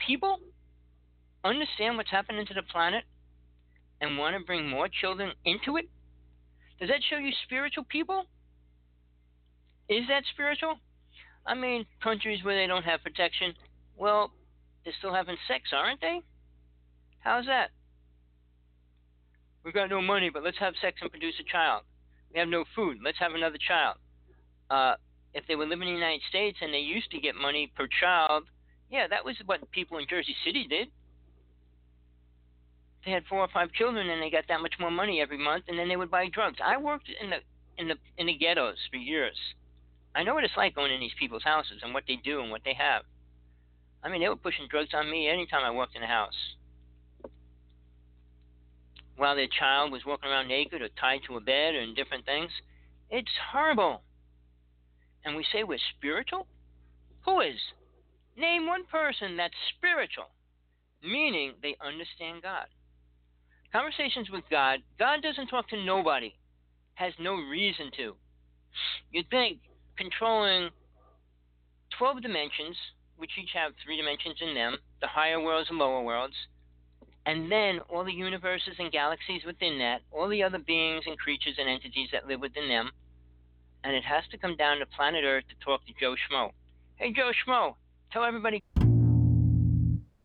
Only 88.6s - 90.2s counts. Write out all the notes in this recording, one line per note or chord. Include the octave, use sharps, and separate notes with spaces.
A#1 E2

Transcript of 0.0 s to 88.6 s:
people understand what's happening to the planet and want to bring more children into it? Does that show you spiritual people? Is that spiritual? I mean, countries where they don't have protection, well, they're still having sex, aren't they? How's that? We've got no money, but let's have sex and produce a child. We have no food. Let's have another child. Uh, if they were living in the United States and they used to get money per child, yeah, that was what people in Jersey City did. They had four or five children and they got that much more money every month, and then they would buy drugs. I worked in the in the in the ghettos for years. I know what it's like going in these people's houses and what they do and what they have. I mean, they were pushing drugs on me anytime I walked in the house while their child was walking around naked or tied to a bed and different things. It's horrible. And we say we're spiritual? Who is? Name one person that's spiritual, meaning they understand God. Conversations with God, God doesn't talk to nobody, has no reason to. You'd think controlling 12 dimensions, which each have three dimensions in them, the higher worlds and lower worlds, and then all the universes and galaxies within that, all the other beings and creatures and entities that live within them, and it has to come down to planet Earth to talk to Joe Schmo. Hey, Joe Schmo, tell everybody